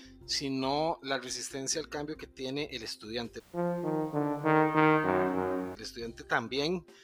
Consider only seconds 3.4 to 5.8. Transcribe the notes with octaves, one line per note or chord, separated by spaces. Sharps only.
F3
D#3
D3
D#3
D#3
F#2
F#2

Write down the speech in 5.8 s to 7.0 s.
El estudiante también,